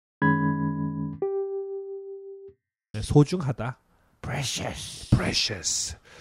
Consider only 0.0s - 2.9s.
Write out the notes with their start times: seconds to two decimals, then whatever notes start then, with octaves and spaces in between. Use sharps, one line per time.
0.22 F#2 D#3 G#3 C#4 B5 G#6
1.22 G4